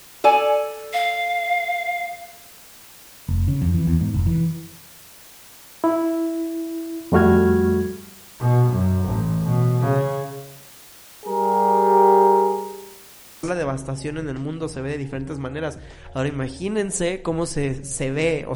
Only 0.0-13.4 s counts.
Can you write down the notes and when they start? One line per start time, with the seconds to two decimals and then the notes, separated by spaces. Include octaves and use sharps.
0.24 A4 D5 G#5
0.93 F5
3.29 F1
3.48 C#3
3.62 F2
3.74 E3
3.87 E2
4.01 G#2
4.14 F1
4.27 E3
5.84 E4
7.12 F2 G3 A3 F#4 F6 G#6
8.40 B2
8.71 F#2
9.05 A1
9.44 B2
9.80 C#3
11.25 G3 G4 G#4 A#4